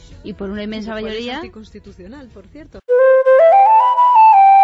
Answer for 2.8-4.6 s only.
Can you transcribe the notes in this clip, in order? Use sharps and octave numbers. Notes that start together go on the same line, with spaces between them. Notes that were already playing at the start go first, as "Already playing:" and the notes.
B4
C5
C5
E5
G5
A5
B5
B5
A5
G5